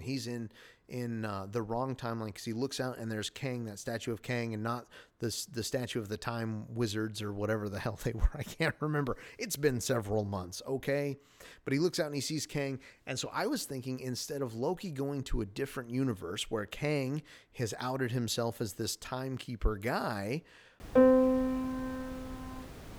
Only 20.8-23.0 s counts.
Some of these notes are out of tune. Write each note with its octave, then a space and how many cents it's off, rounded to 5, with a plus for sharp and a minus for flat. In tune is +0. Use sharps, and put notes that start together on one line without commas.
C4 -20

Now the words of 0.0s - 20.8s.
He's in in uh, the wrong timeline because he looks out and there's Kang, that statue of Kang, and not the the statue of the Time Wizards or whatever the hell they were. I can't remember. It's been several months, okay? But he looks out and he sees Kang, and so I was thinking instead of Loki going to a different universe where Kang has outed himself as this timekeeper guy,